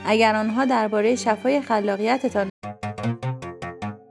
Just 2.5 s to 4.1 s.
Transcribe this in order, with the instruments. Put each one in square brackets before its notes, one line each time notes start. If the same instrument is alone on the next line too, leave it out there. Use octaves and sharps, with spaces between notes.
[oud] G#2
G#2
G#2
A#2
C3
F2
F2
G#2